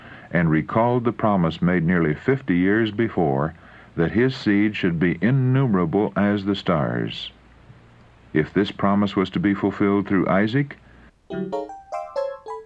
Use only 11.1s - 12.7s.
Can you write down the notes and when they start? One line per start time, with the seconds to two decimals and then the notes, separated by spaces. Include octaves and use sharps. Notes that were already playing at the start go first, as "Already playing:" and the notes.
11.30 D3 F#3 G3 E4 G4
11.52 D#4 G#4 A4 C#5 F5 A#5
11.69 G5
11.92 D#5 F5 G5 C6 D6 E6
12.16 C5 C#5 A5 C6 E6 G#6
12.46 A4 G#5 B5